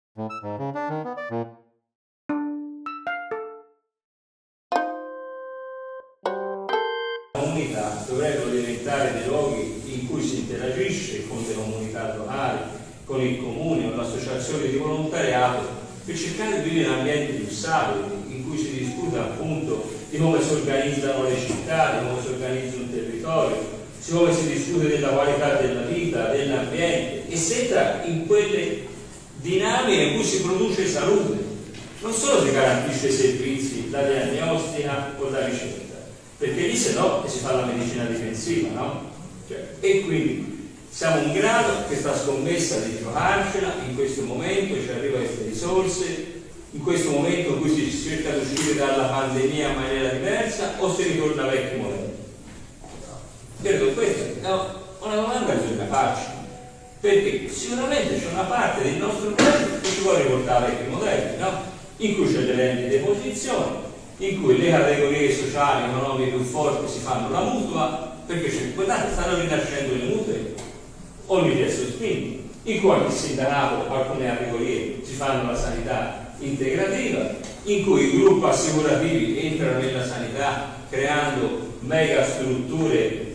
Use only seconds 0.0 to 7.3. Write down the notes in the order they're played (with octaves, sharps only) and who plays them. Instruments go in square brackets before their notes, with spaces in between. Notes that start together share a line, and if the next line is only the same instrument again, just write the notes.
[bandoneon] A2
E6
G#2
C#3
D4
D#3
B3
D5
A#2
[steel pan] D4
E6
F5
A4
[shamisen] D#4 F4 [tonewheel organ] C5
[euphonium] G3 [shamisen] F#4 C#5 [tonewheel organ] C5
[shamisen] G4 A4 [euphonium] A#4 [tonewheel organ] C6 G6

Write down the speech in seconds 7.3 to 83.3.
comunità dovrebbero diventare dei luoghi in cui si interagisce con le comunità locali, con il comune, con l'associazione di volontariato, per cercare di vivere in ambienti più sabili, in cui si discuta appunto di come si organizzano le città, di come si organizza un territorio, di come si discute della qualità della vita, dell'ambiente e si entra in quelle dinamiche in cui si produce salute. Non solo si garantisce i servizi, la diagnostica o la ricerca, perché lì se no si fa la medicina difensiva, no? Cioè, e quindi siamo in grado, questa scommessa di giocarcela, in questo momento ci arrivano queste risorse, in questo momento in cui si cerca di uscire dalla pandemia in maniera diversa o si ritorna a vecchi modelli? Credo questa è una domanda che bisogna farci, perché sicuramente c'è una parte del nostro paese che ci vuole riportare a vecchi modelli, no? in cui c'è le rendite posizioni, in cui le categorie sociali economiche più forti si fanno la mutua, perché guardate, stanno rinascendo le mutue, ogni testo spinto, in cui il sindacato, alcune categorie si fanno la sanità integrativa, in cui i gruppi assicurativi entrano nella sanità creando mega strutture